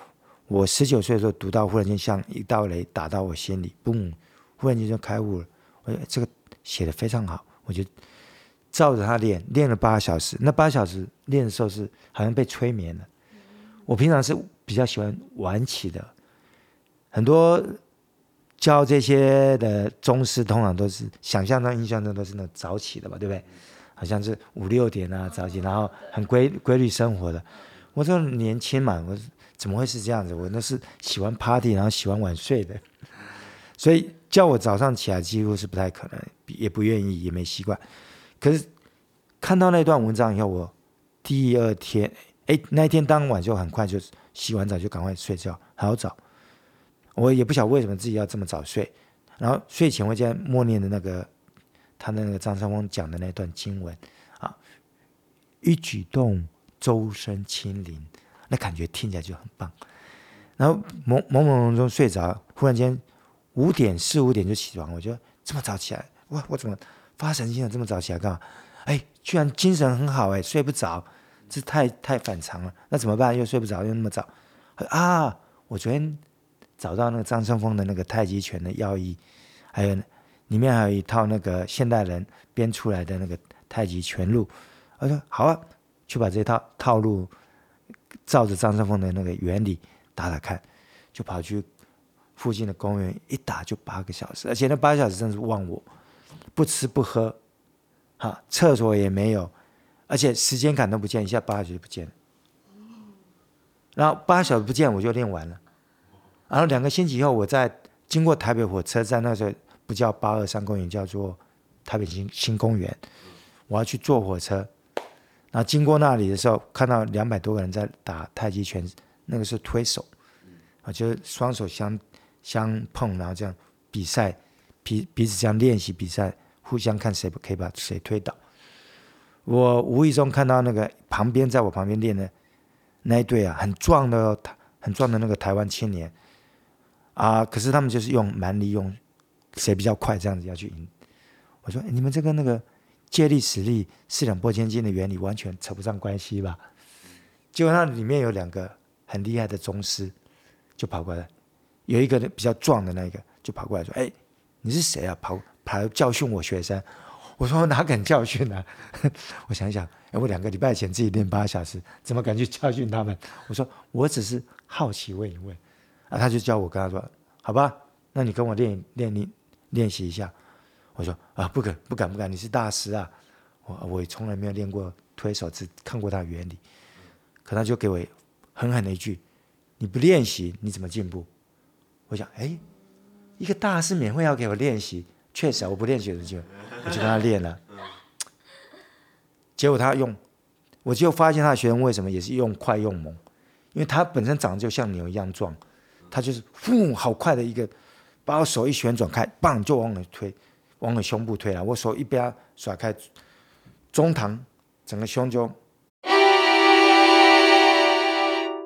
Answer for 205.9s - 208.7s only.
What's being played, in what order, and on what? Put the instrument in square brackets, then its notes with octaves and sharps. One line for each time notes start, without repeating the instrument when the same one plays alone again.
[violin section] E4 F#4 G4 D5 A#5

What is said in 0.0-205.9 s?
我十九岁的时候读到，忽然间像一道雷打到我心里，嘣，忽然间就开悟了。我觉得这个写的非常好，我就照着他练，练了八小时。那八小时练的时候是好像被催眠了。我平常是比较喜欢晚起的，很多教这些的宗师通常都是想象中、印象中都是那早起的嘛，对不对？好像是五六点啊早起，然后很规规律生活的。我这年轻嘛，我怎么会是这样子？我那是喜欢 party，然后喜欢晚睡的，所以叫我早上起来几乎是不太可能，也不愿意，也没习惯。可是看到那段文章以后，我第二天，哎，那一天当晚就很快就洗完澡就赶快睡觉，好早。我也不晓得为什么自己要这么早睡，然后睡前会在默念的那个。他那个张三丰讲的那段经文啊，一举动周身轻灵，那感觉听起来就很棒。然后朦朦胧胧中睡着，忽然间五点四五点就起床，我就这么早起来，哇，我怎么发神经了？这么早起来干嘛？哎，居然精神很好哎，睡不着，这太太反常了。那怎么办？又睡不着，又那么早啊！我昨天找到那个张三丰的那个太极拳的要义，还有。里面还有一套那个现代人编出来的那个太极拳路，我说好啊，去把这套套路照着张三丰的那个原理打打看，就跑去附近的公园一打就八个小时，而且那八个小时真是忘我，不吃不喝，哈，厕所也没有，而且时间感都不见，一下八小时就不见了，然后八小时不见我就练完了，然后两个星期以后我在经过台北火车站那时候。不叫八二三公园，叫做台北新新公园。我要去坐火车，然后经过那里的时候，看到两百多个人在打太极拳，那个是推手，啊，就是双手相相碰，然后这样比赛，彼彼此这样练习比赛，互相看谁可以把谁推倒。我无意中看到那个旁边在我旁边练的那一对啊，很壮的，很壮的那个台湾青年，啊，可是他们就是用蛮力用。谁比较快？这样子要去赢？我说你们这个那个借力使力、四两拨千斤的原理完全扯不上关系吧？结果那里面有两个很厉害的宗师就跑过来，有一个比较壮的那个就跑过来说：“哎，你是谁啊？跑跑来教训我学生？”我说：“我哪敢教训呢？”我想想，哎，我两个礼拜前自己练八小时，怎么敢去教训他们？我说：“我只是好奇问一问。”啊，他就叫我跟他说：“好吧，那你跟我练练练。”练习一下，我说啊，不敢，不敢，不敢！你是大师啊，我我从来没有练过推手，只看过他的原理。可他就给我狠狠的一句：“你不练习，你怎么进步？”我想，哎，一个大师免费要给我练习，确实，我不练习就我就跟他练了。结果他用，我就发现他的学生为什么也是用快用猛，因为他本身长得就像牛一样壮，他就是呼，好快的一个。把我手一旋转开，棒就往我推，往我胸部推了。我手一边甩开，中堂整个胸就